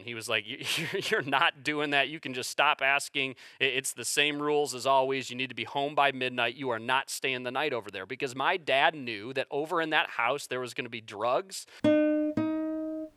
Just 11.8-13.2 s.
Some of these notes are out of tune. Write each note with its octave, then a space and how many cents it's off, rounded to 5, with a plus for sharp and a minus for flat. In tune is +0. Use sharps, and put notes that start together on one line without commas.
D#4 -45
D#4 +20